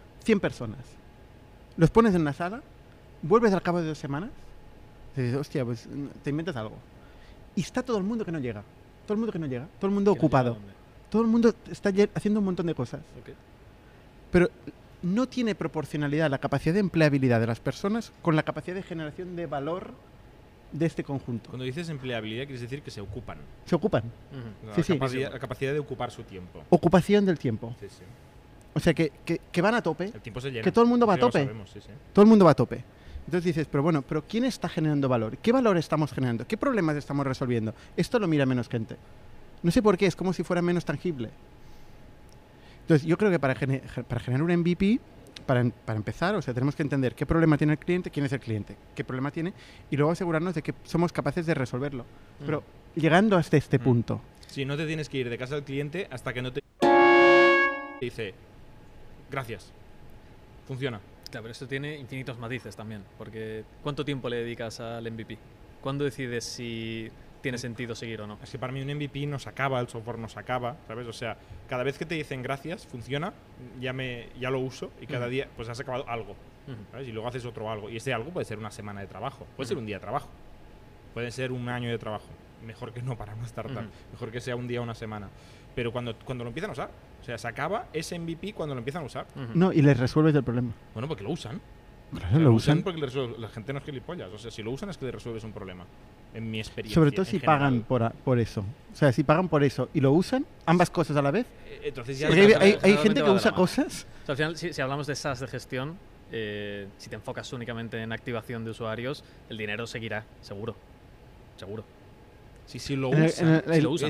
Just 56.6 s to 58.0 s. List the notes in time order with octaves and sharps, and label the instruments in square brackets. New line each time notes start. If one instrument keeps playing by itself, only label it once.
[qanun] C#4 D4 [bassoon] F4 [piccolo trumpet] C#5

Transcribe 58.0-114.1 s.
dice gracias. Funciona. Claro, pero esto tiene infinitos matices también, porque ¿cuánto tiempo le dedicas al MVP? ¿Cuándo decides si tiene sentido seguir o no? Es que para mí un MVP nos acaba, el software nos acaba, ¿sabes? O sea, cada vez que te dicen gracias, funciona, ya, me, ya lo uso y cada día pues has acabado algo. ¿sabes? Y luego haces otro algo. Y ese algo puede ser una semana de trabajo, puede ser un día de trabajo, puede ser un año de trabajo. Mejor que no para una startup, Ujú. mejor que sea un día o una semana. Pero cuando, cuando lo empiezan a usar, o sea, se acaba ese MVP cuando lo empiezan a usar. No, y les resuelves el problema. Bueno, porque lo usan. Claro, O sea, lo usan. porque la gente no es gilipollas. O sea, si lo usan es que le resuelves un problema. En mi experiencia. Sobre todo si general. pagan por, a- por eso. O sea, si pagan por eso y lo usan, ambas cosas a la vez. Eh, Entonces ya Sí, hay, hay- gente que usa cosas. O sea, al final, si, si hablamos de SaaS de gestión, eh, si te enfocas únicamente en activación de usuarios, el dinero seguirá, seguro. Seguro. Sí, sí, lo En el- usan. en el- Sí el- lo usan.